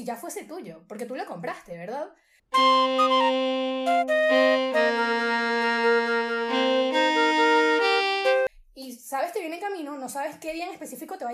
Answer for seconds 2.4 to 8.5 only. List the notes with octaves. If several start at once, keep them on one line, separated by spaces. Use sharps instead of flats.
C4 C6
D#6
C6
A#5
F5
D#5
C4
A#3 D#5
A#4
A#4
A#4
A#4
A#4
A#4
C4 C5
D#4 C5
A#4
A#4
G4
C5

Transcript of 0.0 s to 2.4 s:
ya fuese tuyo, porque tú lo compraste, ¿verdad?